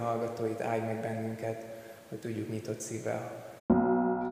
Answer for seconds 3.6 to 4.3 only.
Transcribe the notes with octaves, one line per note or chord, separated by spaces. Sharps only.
B1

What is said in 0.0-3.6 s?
hallgatóit, áld meg bennünket, hogy tudjuk nyitott szívvel